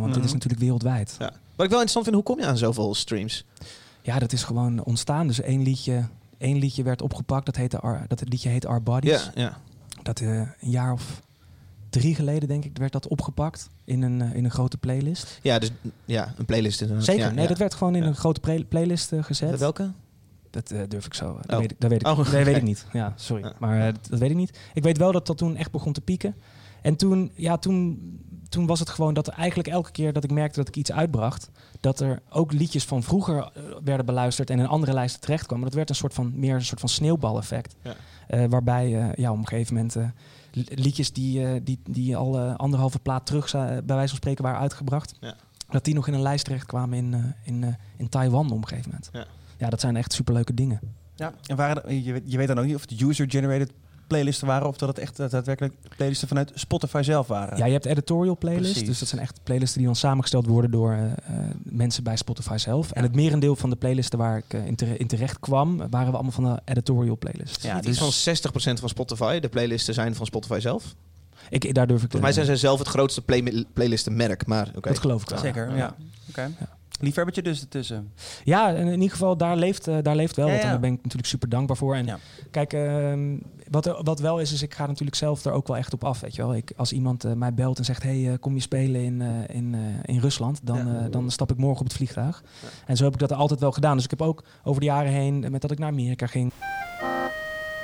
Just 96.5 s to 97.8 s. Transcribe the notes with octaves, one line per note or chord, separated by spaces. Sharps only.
G5
F5
A#2 F3 C4 D#5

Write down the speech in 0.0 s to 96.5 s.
Want dit is Mhm. natuurlijk wereldwijd. Ja. Wat ik wel interessant vind, hoe kom je aan zoveel streams? Ja, dat is gewoon ontstaan. Dus één liedje, één liedje werd opgepakt. Dat, heette Our, dat liedje heet Our Bodies. Ja, ja. Dat eh, een jaar of drie geleden, denk ik, werd dat opgepakt in een, eh, in een grote playlist. ja, dus ja, een playlist inderdaad. Zeker, Ja, nee, ja. dat werd gewoon in Ja. een grote play- playlist eh, gezet. Welke? Dat durf ik zo. eh, Dat, Oh. weet, ik, dat, weet, ik, Oh, dat weet ik niet. Ja, sorry. Maar dat, dat weet ik niet. Ik weet wel dat dat toen echt begon te pieken. En toen, ja, toen, toen was het gewoon dat er eigenlijk elke keer dat ik merkte dat ik iets uitbracht, dat er ook liedjes van vroeger eh, werden beluisterd en in andere lijsten terechtkwamen. Dat werd een soort van meer een soort van sneeuwbaleffect. Ja. Eh, waarbij eh, ja, op een gegeven moment li- liedjes die, die, die al anderhalve plaat terug bij wijze van spreken waren uitgebracht, Ja. dat die nog in een lijst terechtkwamen in, eh, in, eh, in Taiwan op een gegeven moment. Ja. ja, dat zijn echt superleuke dingen. Ja, en waren, je, weet, je weet dan ook niet of het user-generated playlisten waren of dat het echt daadwerkelijk playlisten vanuit Spotify zelf waren. Ja, je hebt editorial playlists. Precies. Dus dat zijn echt playlisten die dan samengesteld worden door eh, eh, mensen bij Spotify zelf. En het merendeel van de playlisten waar ik eh, in, tere- in terecht kwam, waren we allemaal van de editorial playlists. Ja, Ja, dus- van 60% van Spotify. De playlisten zijn van Spotify zelf. Ik, daar durf ik Volgens mij zijn ze zij zelf het grootste play playlistenmerk. Maar oké. Dat geloof ik wel. Zeker, ja. Oké. Liefhebbertje dus ertussen. Ja, en in ieder geval, daar leeft, eh, daar leeft wel Ja, wat. En daar ben ik natuurlijk super dankbaar voor. En Ja. kijk, ehm, wat, er- wat wel is, is ik ga natuurlijk zelf er ook wel echt op af. Weet je wel. Ik, als iemand eh, mij belt en zegt, hey, eh, kom je spelen in, in, in Rusland? Dan, dan stap ik morgen op het vliegtuig. En zo heb ik dat altijd wel gedaan. Dus ik heb ook over de jaren heen, met dat ik naar Amerika ging...